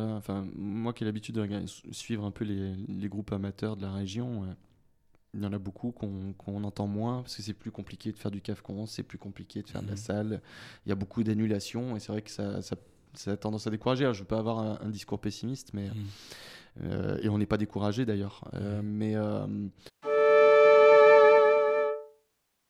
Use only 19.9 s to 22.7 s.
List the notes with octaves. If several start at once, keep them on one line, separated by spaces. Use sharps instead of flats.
A4 D5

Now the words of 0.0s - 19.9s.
enfin moi qui ai l'habitude de suivre un peu les, les, groupes amateurs de la région il y en a beaucoup qu'on entend moins parce que c'est plus compliqué de faire du CAF-con, c'est plus compliqué de faire de la mhm. salle. Il y a beaucoup d'annulations et c'est vrai que ça, ça ça a tendance à décourager. je ne veux pas avoir un, discours pessimiste, mais, mm. euh, et on n'est pas découragé d'ailleurs. Euh, mais, euh,